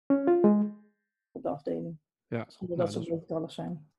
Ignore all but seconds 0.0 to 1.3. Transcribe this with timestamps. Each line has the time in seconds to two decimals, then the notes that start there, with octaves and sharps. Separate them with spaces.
0.10 C#4
0.27 F4
0.44 G#3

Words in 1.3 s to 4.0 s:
op de afdeling. Ja, zonder nou, dat ze overtallig zijn.